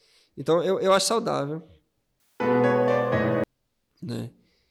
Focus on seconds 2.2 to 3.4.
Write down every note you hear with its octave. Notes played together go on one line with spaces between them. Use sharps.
B2 G#3 B3 A4 B4
B4 C#5
C5 D5
G#2 E3 A3 C#5 D#5